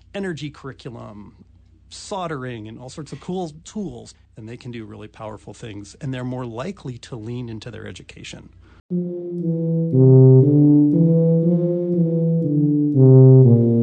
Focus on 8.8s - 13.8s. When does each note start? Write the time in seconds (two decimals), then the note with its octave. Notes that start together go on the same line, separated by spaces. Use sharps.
8.91 F3
9.42 E3
9.92 C3
10.43 D3
10.93 E3
11.44 F3
11.94 E3
12.44 D3
12.95 C3
13.45 A#2